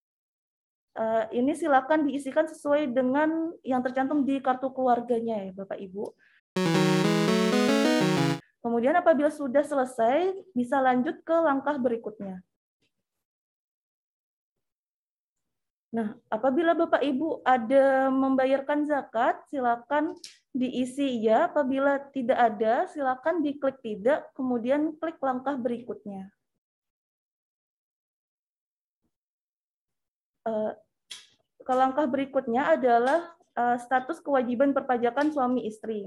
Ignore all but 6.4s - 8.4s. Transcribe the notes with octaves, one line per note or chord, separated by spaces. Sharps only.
F#3
E3
D#3 F#3
E3 G#3
F#3 A3
G#3 B3
A3 C#4
B3 D#4
D#3 F#3
C#3 E3